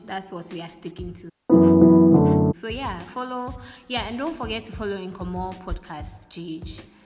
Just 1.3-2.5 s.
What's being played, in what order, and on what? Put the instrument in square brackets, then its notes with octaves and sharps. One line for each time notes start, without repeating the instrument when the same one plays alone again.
[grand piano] F#2 E3 B3
F#2 E3 B3
F#2 D3 A3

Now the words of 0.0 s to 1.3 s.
That's what we are sticking to.